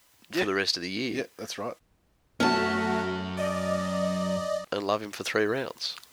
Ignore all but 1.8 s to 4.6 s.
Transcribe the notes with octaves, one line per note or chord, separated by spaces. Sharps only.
F#2 F#3 A3 C#4 F#4 A5
D5 D#5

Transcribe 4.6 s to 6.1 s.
and love him for three rounds.